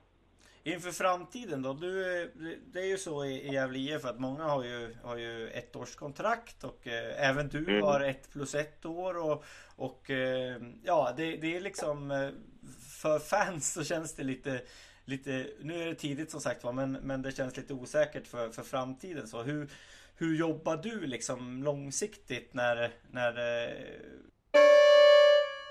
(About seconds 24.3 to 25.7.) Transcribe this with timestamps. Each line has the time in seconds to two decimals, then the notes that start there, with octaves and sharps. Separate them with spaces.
24.54 C#5 D5